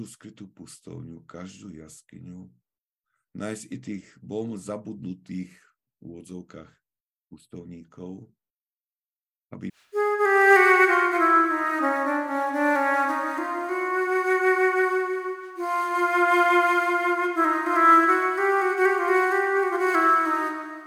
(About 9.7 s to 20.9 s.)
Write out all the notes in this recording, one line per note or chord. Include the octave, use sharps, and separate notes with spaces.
G#4
G#4
G4
F#4
F4
F4
E4
D#4
C#4
D4
C#4
D4
C#4
D#4
F4
F#4
F4
E4
D#4
F4
E4
F#4
G4
F#4
F#4
G4
F4
F#4
G4
F#4
F4
F#4
E4
D#4